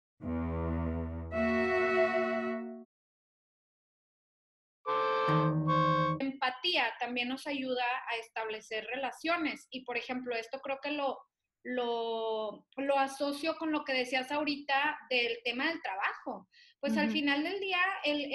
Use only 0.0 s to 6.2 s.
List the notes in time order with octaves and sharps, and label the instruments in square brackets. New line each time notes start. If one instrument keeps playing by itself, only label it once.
[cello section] E2
A#3 F#4 E5
[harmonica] A4 C5 D6
[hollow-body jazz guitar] E2 D#3
[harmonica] C5 C#6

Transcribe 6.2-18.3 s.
empatía también nos ayuda a establecer relaciones. Y por ejemplo, esto creo que lo, lo, lo, asocio con lo que decías ahorita del tema del trabajo. Pues al final del día, el,